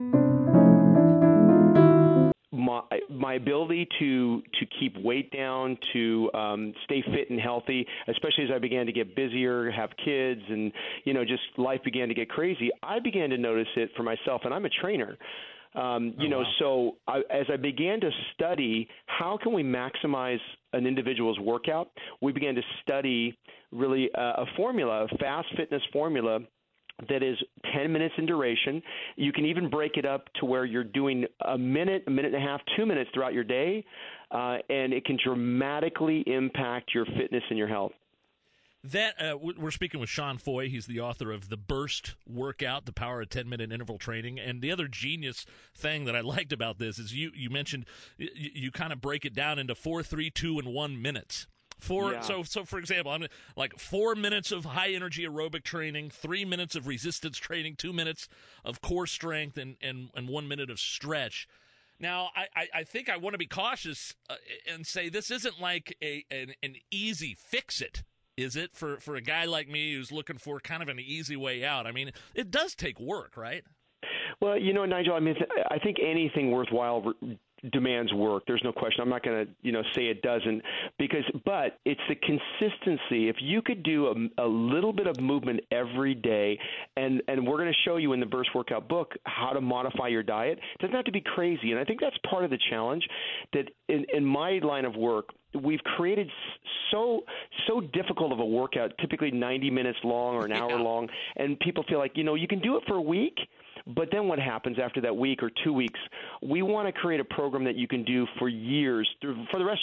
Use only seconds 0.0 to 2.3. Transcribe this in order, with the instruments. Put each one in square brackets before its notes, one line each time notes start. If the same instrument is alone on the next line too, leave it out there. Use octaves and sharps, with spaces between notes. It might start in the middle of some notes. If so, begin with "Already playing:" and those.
Already playing: [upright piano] B3
[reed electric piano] C3 [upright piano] C4 D4
[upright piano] E4
[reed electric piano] F3 A3 [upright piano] C#4 D#4
[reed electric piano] E3 [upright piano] D4 E4
[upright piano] D4 E4
[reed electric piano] G#3 B3
[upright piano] D#4 F4
[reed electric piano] D#3 [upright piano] E4 F#4
[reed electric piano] C4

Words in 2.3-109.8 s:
my my ability to to keep weight down, to um, stay fit and healthy, especially as I began to get busier, have kids, and you know, just life began to get crazy. I began to notice it for myself, and I'm a trainer. Um, you Oh, know, wow. so I, as I began to study how can we maximize an individual's workout, we began to study really uh, a formula, a fast fitness formula that is 10 minutes in duration. You can even break it up to where you're doing a minute, a minute and a half, two minutes throughout your day, uh, and it can dramatically impact your fitness and your health. That uh, we- we're speaking with Sean Foy. He's the author of the Burst Workout: The Power of Ten Minute Interval Training. And the other genius thing that I liked about this is you you mentioned you, you kind of break it down into four, three, two, and one minutes. Four. Yeah. So so for example, I'm like four minutes of high energy aerobic training, three minutes of resistance training, two minutes of core strength, and and, and one minute of stretch. Now, I, I, I think I want to be cautious uh, and say this isn't like a an, an easy fix it, is it? For for a guy like me who's looking for kind of an easy way out. I mean, it does take work, right? Well, you know, Nigel, I mean, I think anything worthwhile demands work. There's no question. I'm not going to, you know, say it doesn't because, but it's the consistency. If you could do a, a little bit of movement every day, and and we're going to show you in the Burst Workout book how to modify your diet. It doesn't have to be crazy, and I think that's part of the challenge. That in in my line of work, we've created s- so so difficult of a workout, typically 90 minutes long or an hour long, and people feel like you know you can do it for a week. But then what happens after that week or two weeks? We want to create a program that you can do for years, for the rest